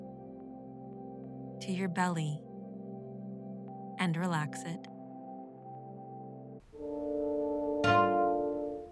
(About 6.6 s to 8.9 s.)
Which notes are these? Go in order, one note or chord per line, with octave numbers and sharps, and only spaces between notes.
D#2 D4 A4
F4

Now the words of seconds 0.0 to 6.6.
To your belly and relax it.